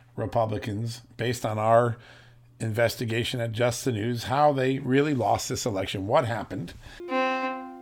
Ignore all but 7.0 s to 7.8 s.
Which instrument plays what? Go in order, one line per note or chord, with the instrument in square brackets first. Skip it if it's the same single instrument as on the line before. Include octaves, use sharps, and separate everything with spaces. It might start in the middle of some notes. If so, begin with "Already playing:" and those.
Already playing: [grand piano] F4
[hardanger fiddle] C4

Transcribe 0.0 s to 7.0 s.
Republicans, based on our investigation at Just the News, how they really lost this election, what happened.